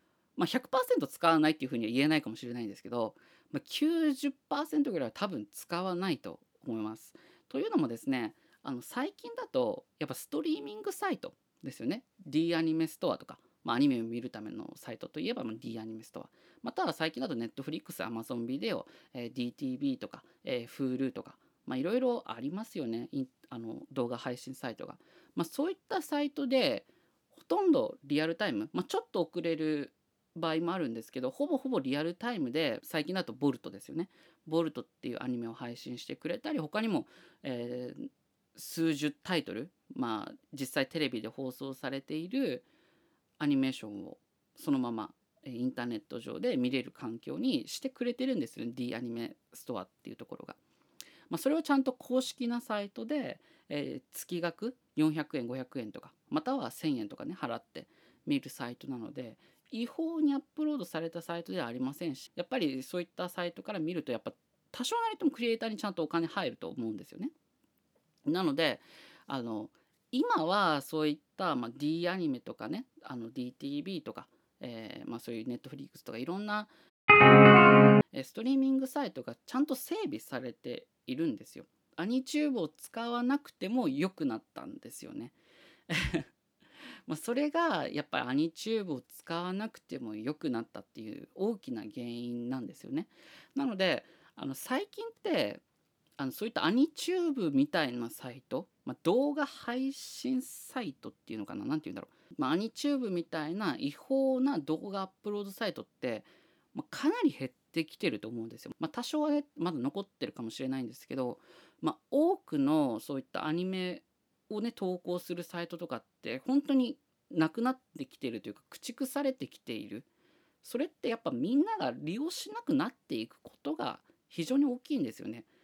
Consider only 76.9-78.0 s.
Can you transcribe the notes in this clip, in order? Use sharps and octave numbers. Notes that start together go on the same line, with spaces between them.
G#4
C#3 G#3 C4 F#4
F#4
F4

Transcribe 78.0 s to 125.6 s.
ストリーミングサイトがちゃんと整備されているんですよ。アニチューブを使わなくても良くなったんですよね。まあそれがやっぱりアニチューブを使わなくても良くなったっていう大きな原因なんですよね。なのであの最近ってあのそういったアニチューブみたいなサイト、まあ、動画配信サイトっていうのかな？何て言うんだろう、まあ、アニチューブみたいな違法な動画アップロードサイトって、まあ、かなり減ってきてると思うんですよ。まあ、多少はねまだ残ってるかもしれないんですけど、まあ、多くのそういったアニメをね投稿するサイトとかって本当になくなってきてるというか駆逐されてきているそれってやっぱみんなが利用しなくなっていくことが非常に大きいんですよね。